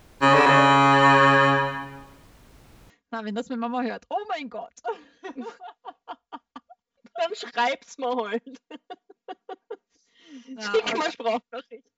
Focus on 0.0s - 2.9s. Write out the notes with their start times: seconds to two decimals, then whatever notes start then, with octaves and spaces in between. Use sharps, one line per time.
0.22 C#3
0.34 D3
0.46 C#3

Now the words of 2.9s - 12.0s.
Na, wenn das meine Mama hört. Oh mein Gott. Dann schreib's mal halt. Ja, Schick aber, mal Sprachnachricht.